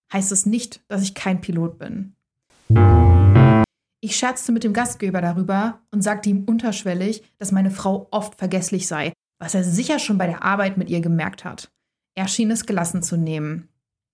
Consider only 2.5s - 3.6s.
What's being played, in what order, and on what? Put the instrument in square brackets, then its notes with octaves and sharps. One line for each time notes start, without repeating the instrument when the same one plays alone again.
[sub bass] A2
[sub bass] G2 [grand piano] A#2
[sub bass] E2
F2
G2
[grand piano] A2 [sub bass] C3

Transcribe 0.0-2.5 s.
heißt es nicht, dass ich kein Pilot bin.